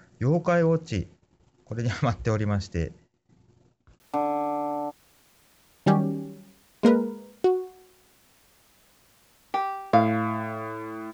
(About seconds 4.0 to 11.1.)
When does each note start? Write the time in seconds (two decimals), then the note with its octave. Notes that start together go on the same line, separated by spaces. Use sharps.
4.14 D3
5.86 D#3 F#3 G3 C#4 G4
6.83 G#3 A#3 A#4 B4
7.44 F#4
9.54 G4
9.93 A2 F5